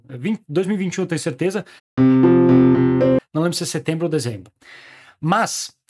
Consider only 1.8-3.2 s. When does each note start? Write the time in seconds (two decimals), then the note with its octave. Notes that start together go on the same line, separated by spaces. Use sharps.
1.98 C3
2.23 F3
2.49 C3
2.75 C3
3.01 C4